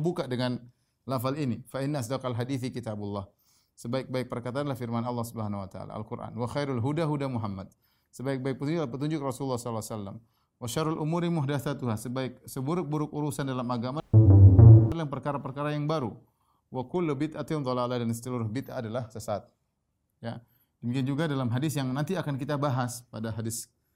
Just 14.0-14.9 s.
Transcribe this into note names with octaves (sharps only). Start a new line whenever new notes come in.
A2
F#2
G2
F2
A#2
A2